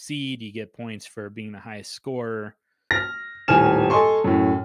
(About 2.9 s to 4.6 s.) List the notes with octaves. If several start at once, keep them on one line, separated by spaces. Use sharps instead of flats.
F6 A#6
D#1 A2 D#3 G#5 F6 E7
A4 D#5 G#5 C6 C#6
F#2 A2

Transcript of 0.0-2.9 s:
seed. You get points for being the highest scorer.